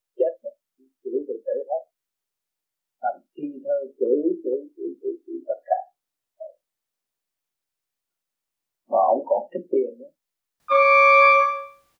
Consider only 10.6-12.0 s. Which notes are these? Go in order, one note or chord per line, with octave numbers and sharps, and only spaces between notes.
C#5 D6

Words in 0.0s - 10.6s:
chết mà chửi từ tử hết thành thi thơ chữ chữ chữ chữ chữ tất cả. Mà ông còn thích tiền nữa.